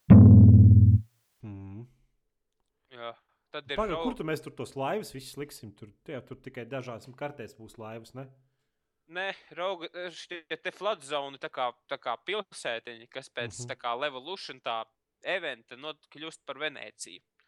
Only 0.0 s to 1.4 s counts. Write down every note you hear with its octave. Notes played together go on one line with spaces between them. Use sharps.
F#2 A2 G#3 B3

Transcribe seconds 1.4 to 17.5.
Mm jā. Tad ir. Pagaid, kur tu mēs tur tos laivas visus liksim? Tur, tie, tur tikai dažās kartēs būs laivas, ne? Nē, rauga, šie te flood zone, tā kā, tā kā pilsētiņa, kas pēc mm -hmm. tā kā Levolution tā eventa kļūst par Venēciju.